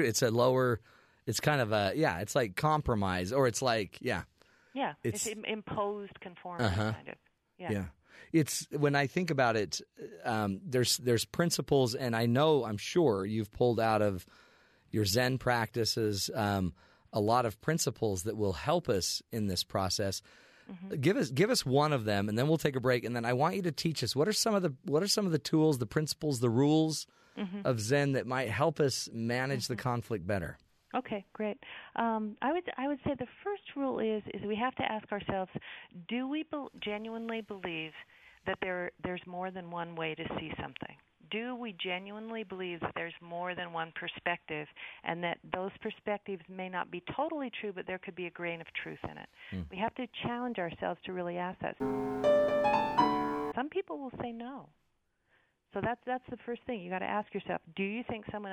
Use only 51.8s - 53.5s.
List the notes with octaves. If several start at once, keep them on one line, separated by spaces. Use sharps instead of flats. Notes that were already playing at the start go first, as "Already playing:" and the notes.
Already playing: D2 C3 G#3 C4
D5
D5
G#5
A5
D2 D3 A3 B5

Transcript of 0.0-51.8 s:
It's a lower. It's kind of a yeah. It's like compromise, or it's like yeah. Yeah, It's- it's, imposed conformity Uh-huh. kind of. Yeah. It's when I think about it, um, there's there's principles, and I know I'm sure you've pulled out of your Zen practices um, a lot of principles that will help us in this process. Give us give us one of them, and then we'll take a break. And then I want you to teach us what are some of the what are some of the tools, the principles, the rules Mhm. of Zen that might help us manage the conflict better. Okay, great. Um, I would I would say the first rule is is we have to ask ourselves: Do we be- genuinely believe that there there's more than one way to see something? Do we genuinely believe that there's more than one perspective, and that those perspectives may not be totally true, but there could be a grain of truth in it? Mm. We have to challenge ourselves to really ask that.